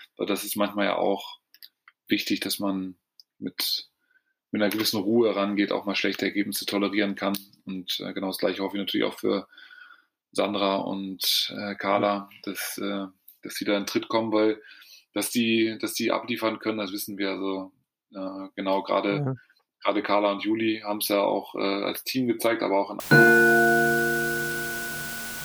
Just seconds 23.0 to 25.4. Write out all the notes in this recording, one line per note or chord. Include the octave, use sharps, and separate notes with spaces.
D3 A#3 F4 F#6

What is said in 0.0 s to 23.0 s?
Weil das ist manchmal ja auch wichtig, dass man mit, mit einer gewissen Ruhe rangeht, auch mal schlechte Ergebnisse tolerieren kann. Und äh, genau das gleiche hoffe ich natürlich auch für Sandra und äh, Carla, dass, äh, dass sie da in Tritt kommen, weil dass die, dass die abliefern können, das wissen wir. Also äh, genau gerade ja gerade Carla und Juli haben es ja auch äh, als Team gezeigt, aber auch in